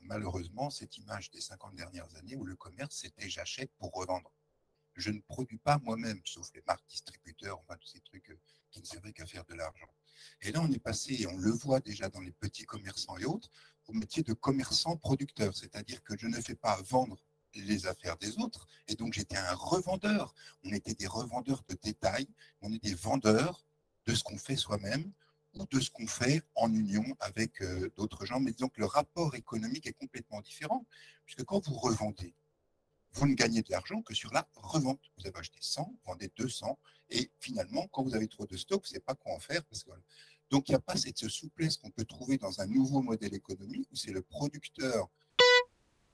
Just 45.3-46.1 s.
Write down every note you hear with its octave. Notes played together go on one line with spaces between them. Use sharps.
B4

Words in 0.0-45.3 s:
malheureusement cette image des 50 dernières années où le commerce, c'était j'achète pour revendre je ne produis pas moi-même, sauf les marques distributeurs, enfin tous ces trucs euh, qui ne servaient qu'à faire de l'argent. Et là, on est passé, et on le voit déjà dans les petits commerçants et autres, au métier de commerçant-producteur, c'est-à-dire que je ne fais pas vendre les affaires des autres, et donc j'étais un revendeur. On était des revendeurs de détail, on est des vendeurs de ce qu'on fait soi-même ou de ce qu'on fait en union avec euh, d'autres gens. Mais donc le rapport économique est complètement différent, puisque quand vous revendez, vous ne gagnez de l'argent que sur la revente. Vous avez acheté 100, vous vendez 200, et finalement, quand vous avez trop de stock, vous ne savez pas quoi en faire. Parce que, donc, il n'y a pas cette souplesse qu'on peut trouver dans un nouveau modèle économique où c'est le producteur